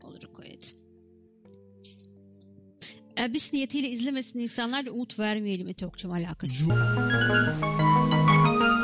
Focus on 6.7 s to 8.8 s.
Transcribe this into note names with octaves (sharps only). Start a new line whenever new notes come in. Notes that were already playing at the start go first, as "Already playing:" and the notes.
Already playing: A#2 G#3 F6
A#2
B3
A#2 G#6
F#6
G#3 F6
D#3
G#3 C#6
D#3 B5
B3
D#3 B5
G#3 C#6
A#3 D#6
A#3 F6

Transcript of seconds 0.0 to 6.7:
Olur koyalım. Elbis niyetiyle izlemesin insanlar da umut vermeyelim Etokçum alakası.